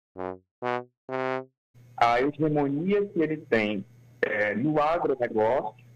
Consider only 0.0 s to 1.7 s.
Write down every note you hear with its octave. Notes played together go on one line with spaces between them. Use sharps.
F#2
B2
C3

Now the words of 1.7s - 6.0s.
a hegemonia que ele tem é, no agronegócio,